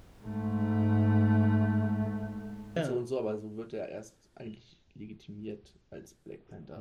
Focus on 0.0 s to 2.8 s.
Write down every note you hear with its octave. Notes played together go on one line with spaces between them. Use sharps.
G#2 A3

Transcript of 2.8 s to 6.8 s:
Lanze und so, aber so wird er erst eigentlich legitimiert als Black Panther.